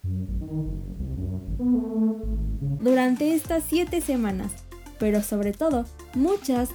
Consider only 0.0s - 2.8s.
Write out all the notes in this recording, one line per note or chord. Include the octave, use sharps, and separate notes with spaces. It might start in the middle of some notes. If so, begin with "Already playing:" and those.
F#2
A1
D#3
F#1
C2
F#2
G#1
B3
A3
G#1
C#3